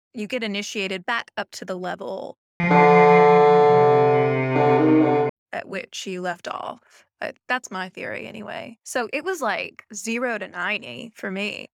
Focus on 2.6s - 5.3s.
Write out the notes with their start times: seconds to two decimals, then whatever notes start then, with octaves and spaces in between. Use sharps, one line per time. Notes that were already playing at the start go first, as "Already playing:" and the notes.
Already playing: F3
2.71 D3
3.64 C3
4.55 D3
4.78 D#3
5.01 D3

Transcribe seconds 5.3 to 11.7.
at which you left off. Uh, that's my theory anyway. So it was like zero to 90 for me.